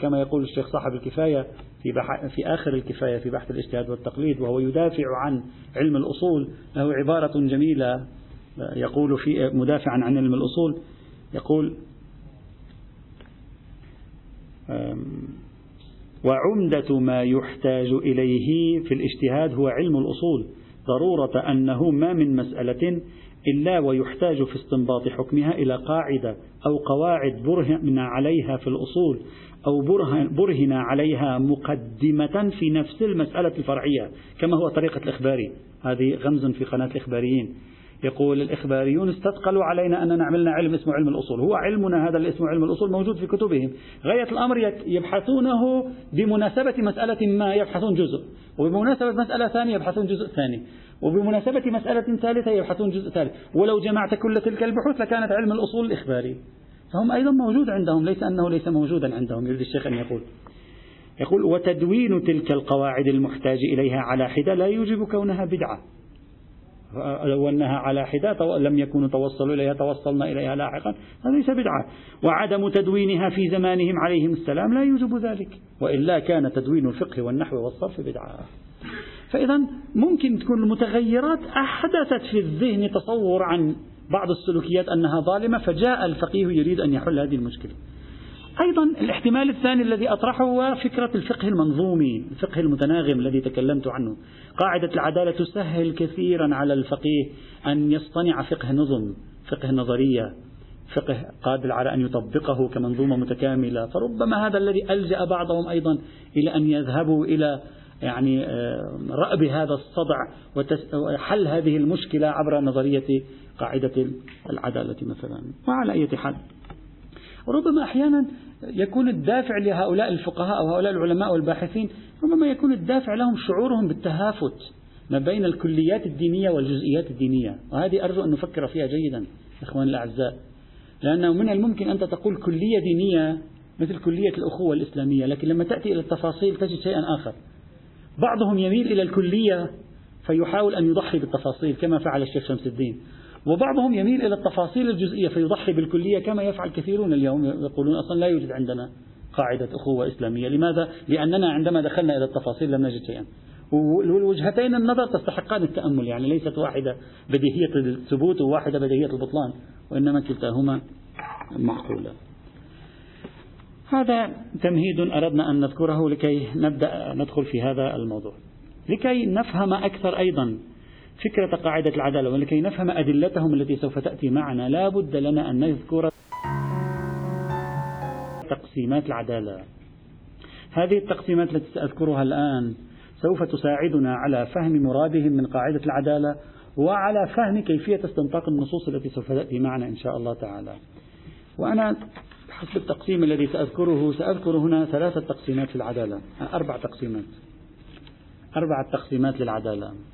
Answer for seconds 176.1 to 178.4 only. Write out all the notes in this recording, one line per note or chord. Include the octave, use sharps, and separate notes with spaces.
B5
C#2 A#5
F#3
C#2
F#3
D2 A5
D2
C4 G#5